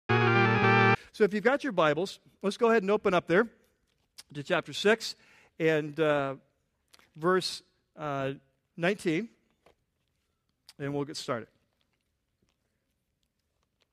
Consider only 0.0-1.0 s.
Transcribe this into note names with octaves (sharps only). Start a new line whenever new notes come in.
A#2 F#4 G#4
F#4
F4 G4
G3
A4
G#4
A#2 G4 A4